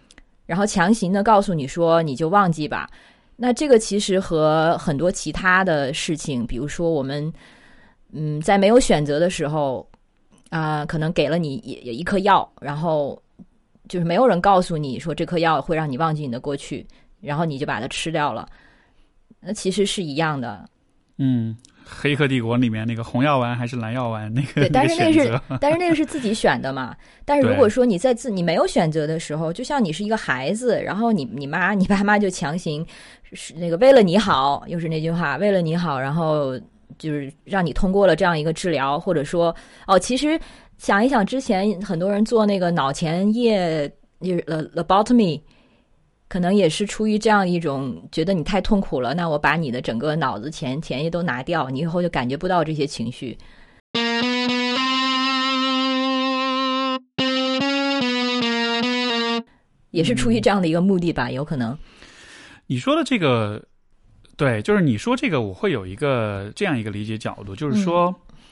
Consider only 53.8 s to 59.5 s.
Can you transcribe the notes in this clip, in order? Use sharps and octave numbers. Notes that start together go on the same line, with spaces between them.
A#3
B3
B3
C4
C4
C#4
B3
A#3
B3
A#3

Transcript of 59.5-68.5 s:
也是出于这样的一个目的吧，有可能。你说的这个，对，就是你说这个，我会有一个这样一个理解角度，就是说，